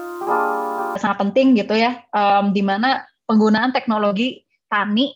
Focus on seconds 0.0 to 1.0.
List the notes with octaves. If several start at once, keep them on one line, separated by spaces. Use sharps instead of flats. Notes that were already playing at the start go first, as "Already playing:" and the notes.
Already playing: D#4 F4
G4
G3 A#3 D4 F4 G#4
G4